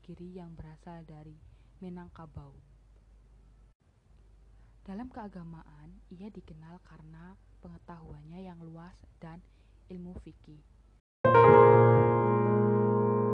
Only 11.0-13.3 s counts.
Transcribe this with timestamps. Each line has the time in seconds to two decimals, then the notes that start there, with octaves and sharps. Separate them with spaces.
11.24 A#2 C5
11.34 A#4
11.44 A#2 G#4
11.54 A#4
11.73 A#2
11.97 A#2
12.21 G#3
12.46 G#3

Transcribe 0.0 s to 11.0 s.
Giri yang berasal dari Minangkabau. Dalam keagamaan, ia dikenal karena pengetahuannya yang luas dan ilmu fikih.